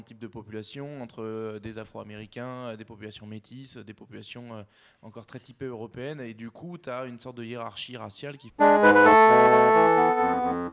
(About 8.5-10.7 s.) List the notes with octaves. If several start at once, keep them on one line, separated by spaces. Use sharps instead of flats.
G#3 D4
G#2 B4
B4
A3 A4
B2
A3
E3
B3
F2
F2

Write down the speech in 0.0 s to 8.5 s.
types de populations entre euh, des Afro-Américains, euh, des populations métisses, des populations euh, encore très typées européennes, et du coup tu as une sorte de hiérarchie raciale qui